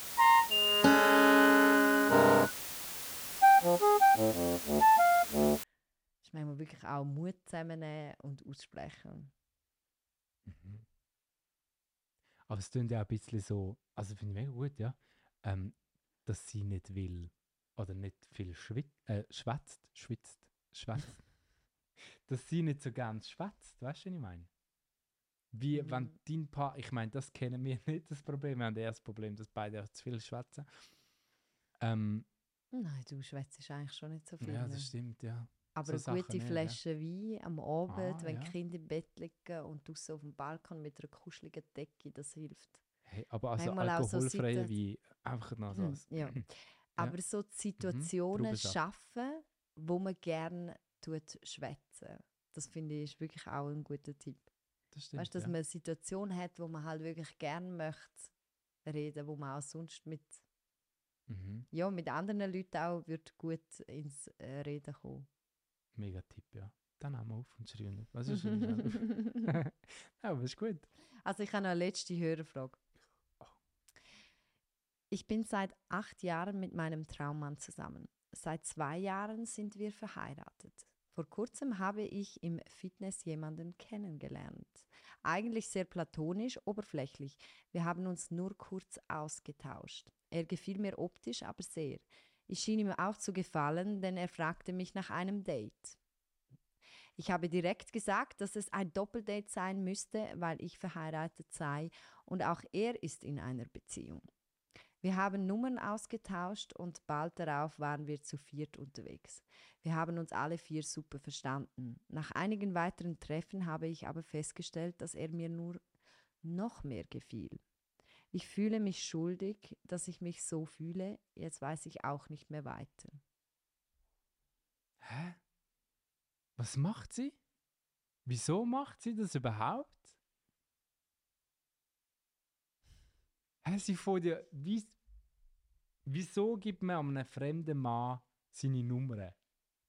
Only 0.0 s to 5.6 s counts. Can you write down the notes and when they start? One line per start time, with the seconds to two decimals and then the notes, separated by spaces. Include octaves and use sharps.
0.18 A#5 C6
0.51 G#3 F7
0.84 C#4 A4 F#6
2.10 G2 C3 G#3 A#4
3.43 G5
3.63 F3
3.81 G#4
4.01 G5
4.16 A2
4.32 F2
4.65 D2
4.81 A5
4.99 F5
5.31 D2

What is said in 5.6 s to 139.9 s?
ist manchmal wirklich auch Mut zusammennehmen und aussprechen. Mhm. Aber es klingt ja auch ein bisschen so, also finde ich mega gut, ja, ähm, dass sie nicht will oder nicht viel schwit äh, schwätzt, schwitzt, schwätzt. dass sie nicht so ganz schwätzt, weißt du, was ich meine? Wie, Mhm. wenn dein Paar, ich meine, das kennen wir nicht, das Problem. Wir haben eher das Problem, dass beide auch zu viel schwätzen. Ähm, Nein, du schwätzt eigentlich schon nicht so viel. ja, ne? das stimmt, ja. Aber so eine Sachen gute ja. Flasche Wein am Abend, Ah, wenn ja. die Kinder im Bett liegen und du so auf dem Balkon mit einer kuscheligen Decke, das hilft. Hey, aber also so alkoholfreie Situ- Wein, einfach noch so. Hm, ja. Aber so die Situationen Traubensaft. schaffen, wo man gerne tut schwätzen. Das finde ich ist wirklich auch ein guter Tipp. Das stimmt, weißt du, dass ja. man eine Situation hat, wo man halt wirklich gerne möchte reden, wo man auch sonst mit, Mhm. ja, mit anderen Leuten auch wird gut ins äh, Reden kommen. Mega Tipp, ja. Dann haben wir auf und schreiben. Was ist denn? ja, aber ist gut. Also ich habe noch eine letzte Hörerfrage. Oh. Ich bin seit acht Jahren mit meinem Traummann zusammen. Seit zwei Jahren sind wir verheiratet. Vor kurzem habe ich im Fitness jemanden kennengelernt. Eigentlich sehr platonisch, oberflächlich. Wir haben uns nur kurz ausgetauscht. Er gefiel mir optisch aber sehr. Ich schien ihm auch zu gefallen, denn er fragte mich nach einem Date. Ich habe direkt gesagt, dass es ein Doppeldate sein müsste, weil ich verheiratet sei und auch er ist in einer Beziehung. Wir haben Nummern ausgetauscht und bald darauf waren wir zu viert unterwegs. Wir haben uns alle vier super verstanden. Nach einigen weiteren Treffen habe ich aber festgestellt, dass er mir nur noch mehr gefiel. Ich fühle mich schuldig, dass ich mich so fühle. Jetzt weiß ich auch nicht mehr weiter. Hä? Was macht sie? Wieso macht sie das überhaupt? Hä, sie von dir. Wie, wieso gibt man einem fremden Mann seine Nummer?